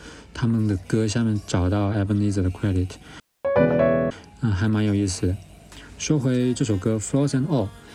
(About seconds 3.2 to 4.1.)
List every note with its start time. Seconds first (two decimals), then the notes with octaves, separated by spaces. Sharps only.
3.45 C#5
3.56 E1 E2 C#3 E3 B4 D5
3.70 D5
3.79 C#5 E5